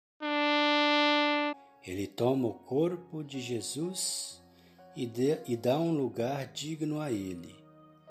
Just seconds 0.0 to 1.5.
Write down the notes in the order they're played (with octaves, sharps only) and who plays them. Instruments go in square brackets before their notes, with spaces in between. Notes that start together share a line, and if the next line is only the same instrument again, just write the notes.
[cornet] D4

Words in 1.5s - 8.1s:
Ele toma o corpo de Jesus e, de, e dá um lugar digno a ele.